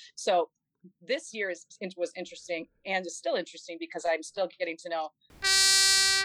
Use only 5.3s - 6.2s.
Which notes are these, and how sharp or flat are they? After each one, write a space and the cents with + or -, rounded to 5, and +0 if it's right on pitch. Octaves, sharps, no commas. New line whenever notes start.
G4 -20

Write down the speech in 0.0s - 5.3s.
So this year is, was interesting and is still interesting because I'm still getting to know